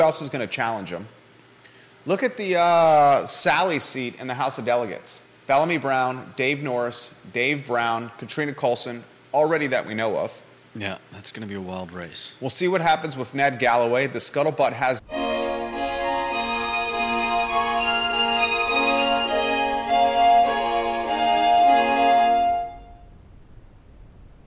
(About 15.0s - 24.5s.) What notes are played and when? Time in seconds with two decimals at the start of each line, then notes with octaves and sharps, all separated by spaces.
15.11 A#3 C#4 F4 D#5
15.71 C#4 F4 G#4
16.00 A#5
16.30 A#3 F4 G#4 D#6
16.60 D#6
16.90 A#3 F4 G#4
17.19 D#6
17.48 A#3 F4 G#4 C#6
17.78 F6
18.08 A#3 F4 G#4
18.37 D#6
18.67 A#3 C#4 F4 G#4 D#6
18.96 F6
19.27 A#3 C#4 G#4 D#5
19.85 A#3 C#4 G#4 F5
20.45 A#3 F4 G#4 C#5
21.05 A#3 D#4 G#4 F5
21.64 A#3 C#4 F4 G#4
21.94 F5